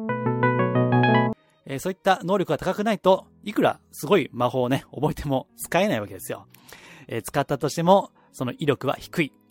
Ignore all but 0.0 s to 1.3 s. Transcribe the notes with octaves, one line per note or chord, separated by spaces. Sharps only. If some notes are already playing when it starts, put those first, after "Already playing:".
Already playing: A3
B2 B4
B2 A4
B2 B4
F#3 C#5
B2 D#5
B2 G#5
G#5
A3
B5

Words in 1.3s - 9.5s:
えー、そういった能力が高くないと、いくらすごい魔法をね、覚えても使えないわけですよ。えー、使ったとしても、その威力は低い